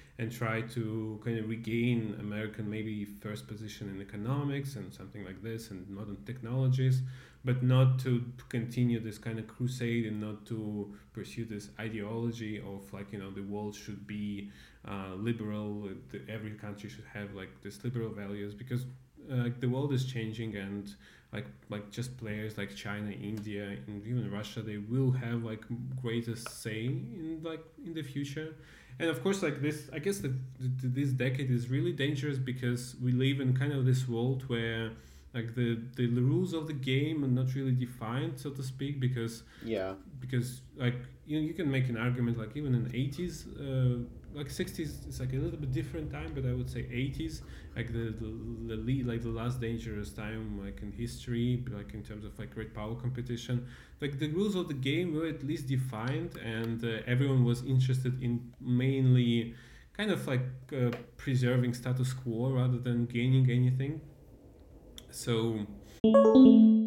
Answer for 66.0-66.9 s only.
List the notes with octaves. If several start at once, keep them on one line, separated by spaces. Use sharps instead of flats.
A3
C#5
A4
C4
A3